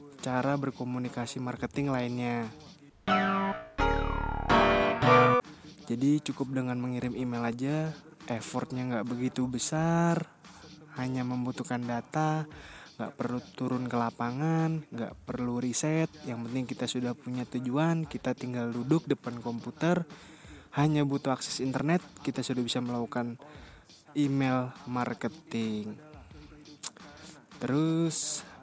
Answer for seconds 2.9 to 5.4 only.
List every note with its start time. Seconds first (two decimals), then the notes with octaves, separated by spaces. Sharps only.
3.08 A#1 G3 F#5 E6
3.78 D1 C#4 G#4 A#4
4.49 E2 G2 A#2 A3 A#3
5.02 B2 D3 A3 B3 A#4 D6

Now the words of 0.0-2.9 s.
cara berkomunikasi marketing lainnya.